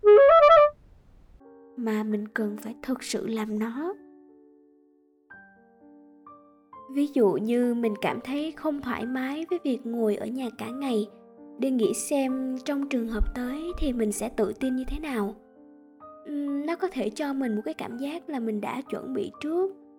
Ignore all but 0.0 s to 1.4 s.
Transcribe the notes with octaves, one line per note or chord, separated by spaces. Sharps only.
G#4
C#5
E5
D5
E5
D5